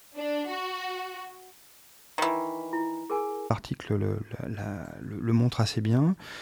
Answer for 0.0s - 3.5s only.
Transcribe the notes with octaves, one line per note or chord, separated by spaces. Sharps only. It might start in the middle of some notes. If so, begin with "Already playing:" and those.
D4
F#4
D#3 E3 B4
E4
G#4 A#4 G#5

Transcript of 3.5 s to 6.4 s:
article le, montre assez bien,